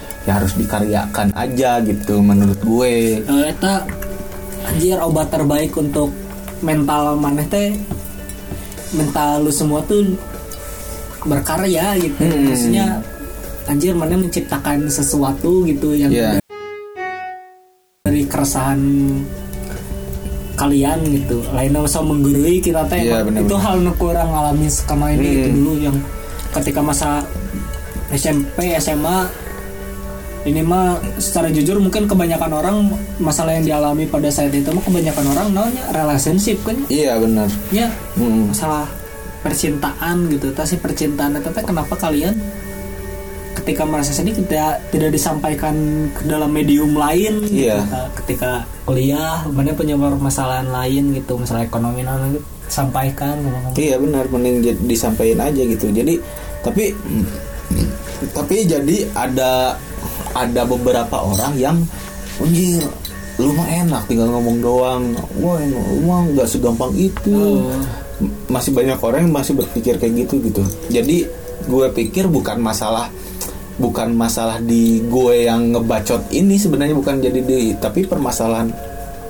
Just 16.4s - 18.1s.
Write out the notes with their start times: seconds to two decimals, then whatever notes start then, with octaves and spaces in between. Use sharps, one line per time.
16.50 G#4
16.96 F#4